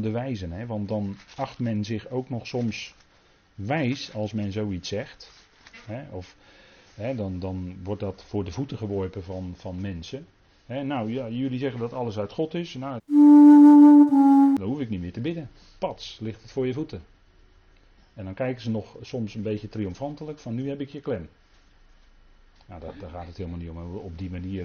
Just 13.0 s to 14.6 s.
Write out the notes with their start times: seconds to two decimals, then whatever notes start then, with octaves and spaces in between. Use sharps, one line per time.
13.10 D4
14.10 C#4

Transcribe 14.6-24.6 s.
dan hoef ik niet meer te bidden. Pats, ligt het voor je voeten. En dan kijken ze nog soms een beetje triomfantelijk van nu heb ik je klem. Nou, daar, daar gaat het helemaal niet om. Op die manier